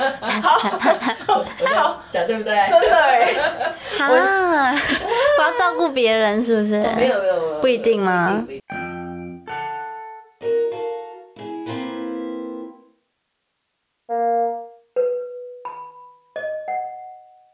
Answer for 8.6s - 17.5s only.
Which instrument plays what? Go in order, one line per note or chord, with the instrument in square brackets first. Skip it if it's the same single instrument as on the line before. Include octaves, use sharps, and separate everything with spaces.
[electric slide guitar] F2 G#3 G5
A4 F#5
[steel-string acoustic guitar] F#4 A#4 D#5
F#4 A4 A#4 F5
E4 G#4
A#3 C4 E4 F4 G4 B4
[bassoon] A#3
[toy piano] B4
B5
D#5
F#5